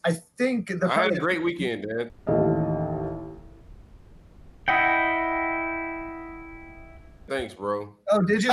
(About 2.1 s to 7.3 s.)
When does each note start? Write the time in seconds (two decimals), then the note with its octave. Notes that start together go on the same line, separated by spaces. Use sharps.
2.27 A1 D#2 A4 D#5 F5
4.68 E4 D#5 F#5 G5